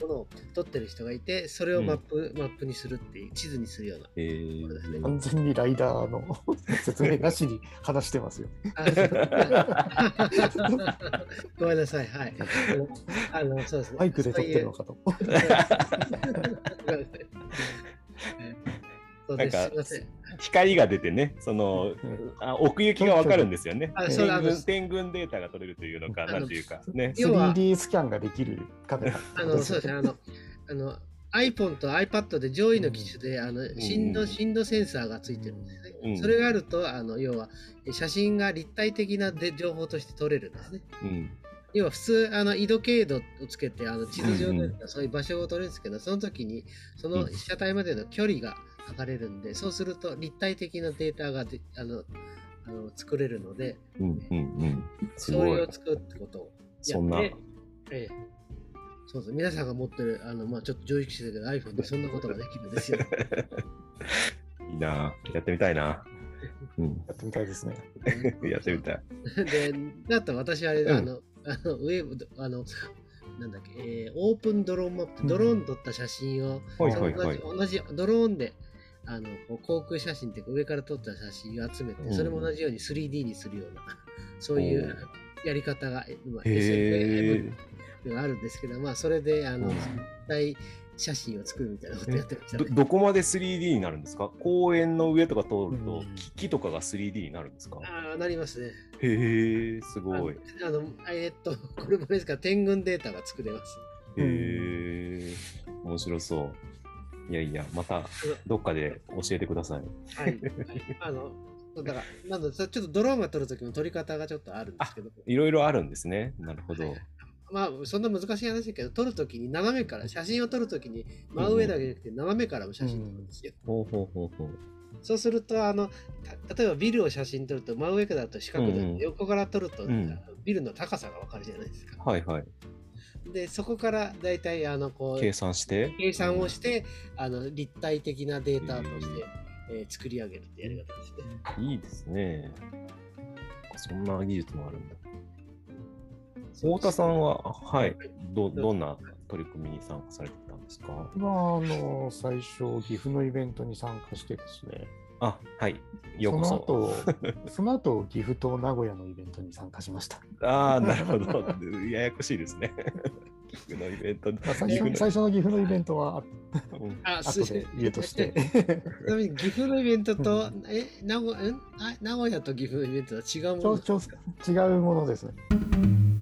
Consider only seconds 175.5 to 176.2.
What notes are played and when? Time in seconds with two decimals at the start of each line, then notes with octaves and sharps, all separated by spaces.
175.51 G#3
175.62 G#3
175.72 G3
175.83 G#2